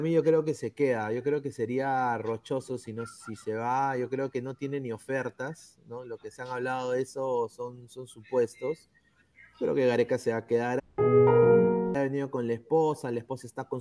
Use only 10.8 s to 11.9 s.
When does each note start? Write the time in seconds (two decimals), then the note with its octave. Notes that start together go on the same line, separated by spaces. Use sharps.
10.98 B2 G#4
11.27 A#4
11.42 F#3 A#3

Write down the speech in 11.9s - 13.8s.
ha venido con la esposa, la esposa está con